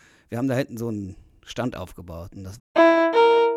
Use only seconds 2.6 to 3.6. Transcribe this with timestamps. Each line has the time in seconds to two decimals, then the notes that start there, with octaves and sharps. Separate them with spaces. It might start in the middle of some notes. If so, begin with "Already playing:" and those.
2.76 E4
3.14 A#4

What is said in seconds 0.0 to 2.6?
Wir haben da hinten so einen Stand aufgebaut. Und das